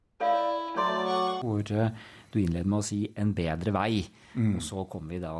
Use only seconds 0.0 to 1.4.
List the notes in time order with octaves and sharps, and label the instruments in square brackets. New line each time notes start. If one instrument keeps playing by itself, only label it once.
[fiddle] E4 [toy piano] A4 C#5 F5 [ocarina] D5
[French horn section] F#3 A3 [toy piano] C#5 A#5 C6 [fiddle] D5 A5 [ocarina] D6
[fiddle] F#5 C#6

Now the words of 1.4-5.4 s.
hvor du innleder med å si 'en bedre vei'. Mm. Og så kommer vi da